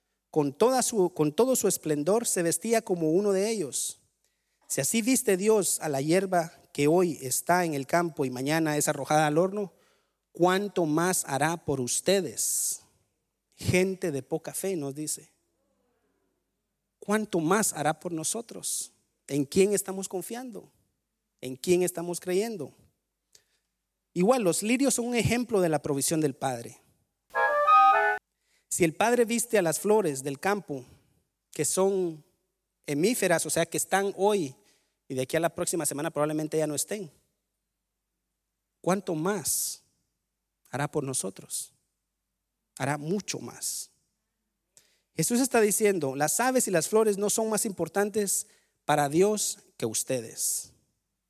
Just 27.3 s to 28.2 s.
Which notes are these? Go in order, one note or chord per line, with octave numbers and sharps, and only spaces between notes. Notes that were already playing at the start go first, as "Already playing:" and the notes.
A#4 C5 D5 E5 G#5
D5
G5 D#6
G#4 E5 F#5 A5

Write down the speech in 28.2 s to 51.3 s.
Si el Padre viste a las flores del campo que son hemíferas, o sea, que están hoy y de aquí a la próxima semana probablemente ya no estén. ¿Cuánto más hará por nosotros? Hará mucho más. Jesús está diciendo, las aves y las flores no son más importantes para Dios que ustedes.